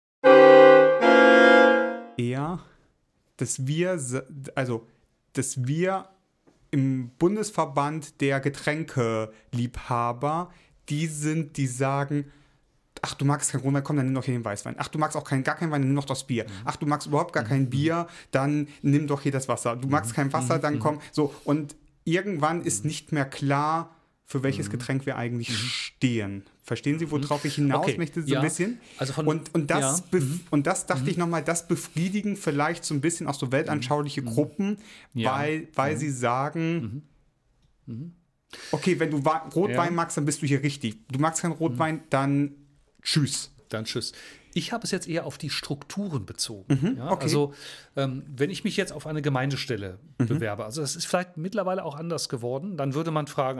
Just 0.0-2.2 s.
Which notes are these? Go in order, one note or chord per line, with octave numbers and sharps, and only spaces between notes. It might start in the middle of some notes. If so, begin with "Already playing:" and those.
D#3 C#4 G4 B4 C5
A#3 C#4 E4 F4 B4 C5